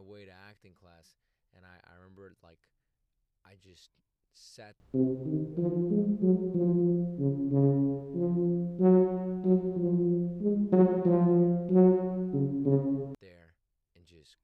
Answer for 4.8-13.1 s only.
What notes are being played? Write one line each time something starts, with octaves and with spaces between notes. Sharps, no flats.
C3
D#3
F3
G#3
F#3
F3
C#3
C#3
F3
F#3
F#3
F3
G#3
F#3
F3
F#3
C#3
C#3